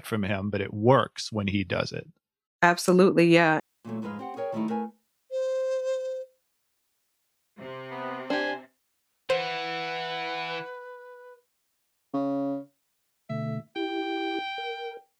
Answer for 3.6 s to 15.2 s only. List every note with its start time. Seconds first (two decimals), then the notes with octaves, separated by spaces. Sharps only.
3.84 A#2 E3 F#3 A3
4.02 F2 G#2 G#3 B4 F5
4.19 C4 G4 F#5
4.36 G#4 A#4 C#5 G5
4.52 D#3 G3 A3 C4 D#4 E4
4.68 A3 A#4 B4 F5 G#5
5.31 C5
7.59 C3
7.91 B3
8.30 D4 G4 C5 G#5
9.30 E3 B4 C5 F#5
12.14 C#3
13.30 B2 D3 A3 E5
13.76 E4 G4 G5
14.58 A#4